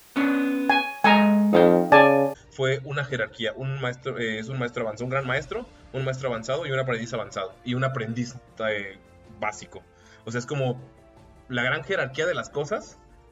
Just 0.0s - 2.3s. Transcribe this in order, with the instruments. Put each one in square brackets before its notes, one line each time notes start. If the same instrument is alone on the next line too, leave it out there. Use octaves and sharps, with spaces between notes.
[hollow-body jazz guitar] B3 C#4 D4
[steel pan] G#5
[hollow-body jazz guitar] G#3 A4 D#5 [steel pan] G#5 A#5
[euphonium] F2 [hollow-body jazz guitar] D#4 F5 G5
[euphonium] C#3 [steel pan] D5 G#5 A5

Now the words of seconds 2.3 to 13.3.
fue una jerarquía. Un maestro, eh, es un maestro avanzado, un gran maestro, un maestro avanzado y un aprendiz avanzado. Y un aprendiz básico. O sea, es como la gran jerarquía de las cosas,